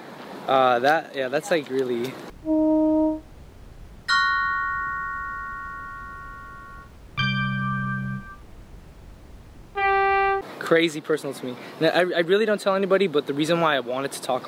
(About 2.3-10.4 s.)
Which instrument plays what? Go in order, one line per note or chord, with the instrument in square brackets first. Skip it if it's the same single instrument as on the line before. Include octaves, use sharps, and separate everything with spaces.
[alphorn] D#4
[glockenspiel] C#6 F6 F#6 A#6
[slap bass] C3 G3 [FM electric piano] D6 G6
[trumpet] G4